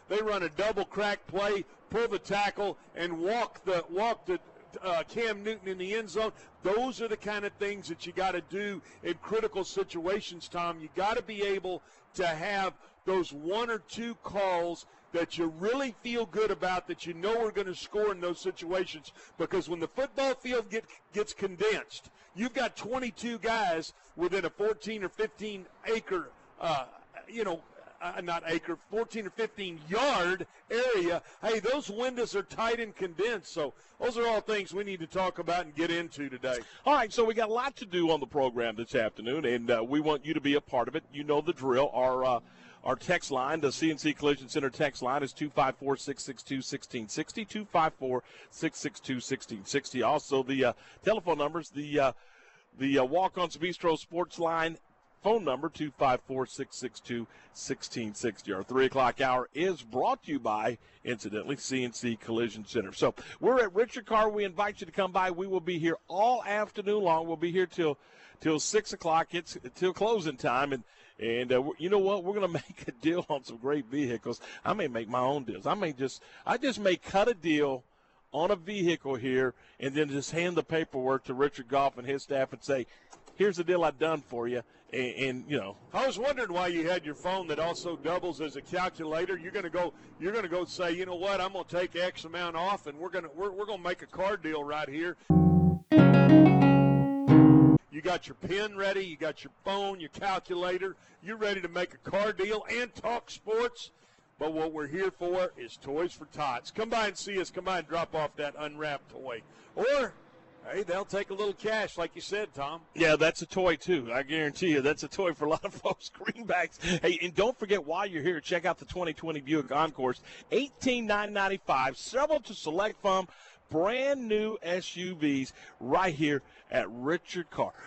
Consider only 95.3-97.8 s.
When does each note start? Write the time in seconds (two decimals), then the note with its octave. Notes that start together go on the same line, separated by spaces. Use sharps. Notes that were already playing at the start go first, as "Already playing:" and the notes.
Already playing: F2 D#3 F#3
95.92 D#4
95.97 C#2 C#3 F#3 C#4
96.14 C#4
96.29 D#4
96.46 F#4
96.62 C#4
97.28 C#2 C3 D#3